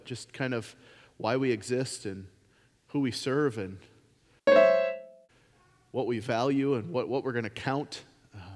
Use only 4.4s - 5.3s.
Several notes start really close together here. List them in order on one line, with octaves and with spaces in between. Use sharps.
C#5 C5 E5